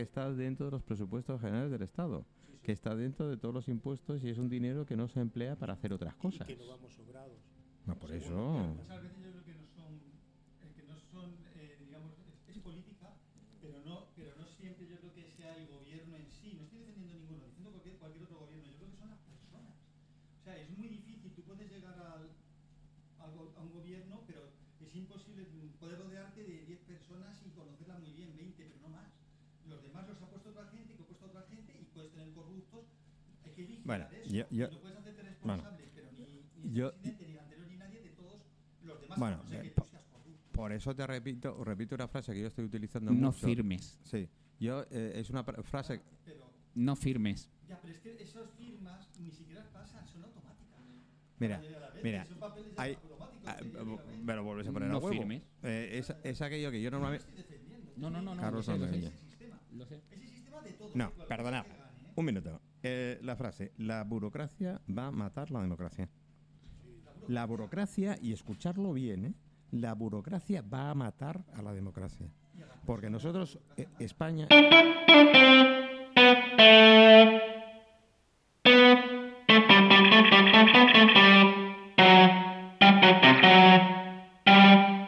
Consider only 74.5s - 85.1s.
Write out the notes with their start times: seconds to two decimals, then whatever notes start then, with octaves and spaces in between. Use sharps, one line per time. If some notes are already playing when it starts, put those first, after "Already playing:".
74.51 D4
74.72 E4
75.09 E4
75.14 D4
75.34 C4
76.17 B3
76.59 A3
78.66 B3
79.50 A3
79.70 G3
79.91 G3
80.12 A3
80.32 G3
80.54 A3
80.75 B3
80.95 A3
81.16 G3
81.99 F#3
82.82 G3
83.03 F#3
83.23 C3
83.43 F#3
84.47 G3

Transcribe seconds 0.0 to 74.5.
está dentro de los presupuestos generales del Estado. Que está dentro de todos los impuestos y es un dinero que no se emplea para hacer otras Y cosas. que no vamos sobrados. No, por eso. Muchas veces yo creo que no son, eh, que no son eh, digamos, es, es política, pero no, pero no siempre yo creo que sea el gobierno en sí. No estoy defendiendo ninguno, defiendo cualquier, cualquier otro gobierno. Yo creo que son las personas. O sea, es muy difícil. Tú puedes llegar al, al a un gobierno, pero es imposible poder rodearte de 10 personas y conocerlas muy bien, 20, pero no más. Los demás los ha puesto otra gente, que ha puesto otra gente y puedes tener corruptos. Hay que vigilar Bueno, eso. yo- yo- no puedes hacerte bueno, responsable, pero ni, ni el yo- presidente, ni anterior, ni nadie de todos los demás, Bueno, no eh, que po- tú seas corrupto. Por eso te repito, repito una frase que yo estoy utilizando No mucho. firmes. Sí. Yo, eh, es una frase. Pero, No firmes. ya, pero es que esas firmas ni siquiera pasan, son automáticas. Mira, mira, hay, ah, me lo vuelves a poner No a huevo. firmes. Eh, es, es aquello que yo No normalmente. No, no, no, no, Carlos lo sé, lo sé. Almeida. Ese sistema. Lo sé. Ese sistema de todo. No, perdonad. ¿eh? Un minuto. Eh, la frase: La burocracia va a matar la democracia. La burocracia, y escucharlo bien, ¿eh? La burocracia va a matar a la democracia. Porque nosotros, eh, España